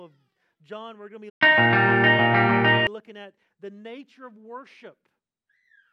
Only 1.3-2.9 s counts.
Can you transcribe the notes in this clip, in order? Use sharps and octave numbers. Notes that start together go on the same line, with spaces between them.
D#4
A#2
G3
A#2
D#4
A#2
G3
A#2
D#4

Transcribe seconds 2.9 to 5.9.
looking at the nature of worship.